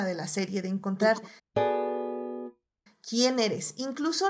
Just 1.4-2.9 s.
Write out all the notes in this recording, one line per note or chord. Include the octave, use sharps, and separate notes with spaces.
B3 F#4 G#4 A4 D5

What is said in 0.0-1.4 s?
de la serie, de encontrar